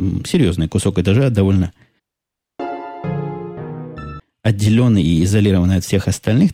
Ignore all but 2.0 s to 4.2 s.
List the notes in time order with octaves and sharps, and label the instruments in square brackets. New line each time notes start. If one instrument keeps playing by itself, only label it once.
[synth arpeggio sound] C#4 F4 G#4 [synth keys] F5 A5 B5
[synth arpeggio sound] A1 D3 F3 [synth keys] F4 G#4 A4
[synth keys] B2 D#3
[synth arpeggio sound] D2 [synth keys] E6 A6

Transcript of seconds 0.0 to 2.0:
серьезный кусок этажа, довольно